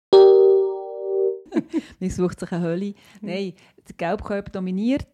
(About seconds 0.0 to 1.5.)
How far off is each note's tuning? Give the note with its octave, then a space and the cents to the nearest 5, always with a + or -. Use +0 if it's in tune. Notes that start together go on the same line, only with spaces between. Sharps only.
G4 -20 A#4 +0 D5 +0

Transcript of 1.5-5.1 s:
Man sucht sich eine Hölle. Mm. Nein, der Gelbkörper dominiert.